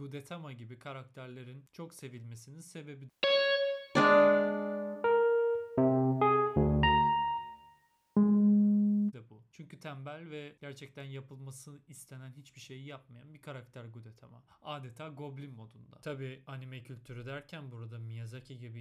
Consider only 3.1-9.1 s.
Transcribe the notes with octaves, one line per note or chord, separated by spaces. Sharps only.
C#5
G#3 D4 D5
A#4
C3
G#4
D2
A#5
G#3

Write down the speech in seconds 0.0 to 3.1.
Gudetama gibi karakterlerin çok sevilmesinin sebebi